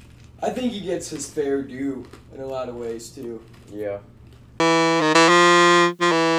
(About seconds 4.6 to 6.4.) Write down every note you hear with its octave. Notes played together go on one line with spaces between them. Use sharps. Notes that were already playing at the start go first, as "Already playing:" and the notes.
Already playing: E3
D#3
E3
F3
F3
E3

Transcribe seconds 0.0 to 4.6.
I think he gets his fair due in a lot of ways too. Yeah.